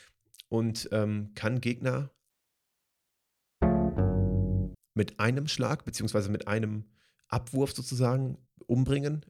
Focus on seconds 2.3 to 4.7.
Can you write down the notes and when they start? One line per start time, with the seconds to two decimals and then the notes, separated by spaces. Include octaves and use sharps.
3.62 C#2 C#3 F3 A3
3.96 G1 F#2